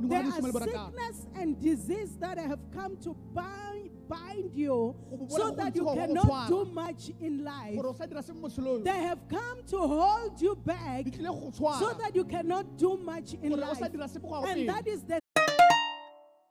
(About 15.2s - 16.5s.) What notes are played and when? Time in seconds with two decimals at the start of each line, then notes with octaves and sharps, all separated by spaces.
15.36 D#5
15.48 D5
15.59 F5
15.70 A#5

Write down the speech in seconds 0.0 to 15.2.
There dingwaga di le some le are sickness and disease that have come to bind, bind you so that you cannot do much in life. gore o sa dira seng mo tshelong They have come to hold you back di tlile go so that you cannot do much in gore o sa life. dira sepe go a And that is the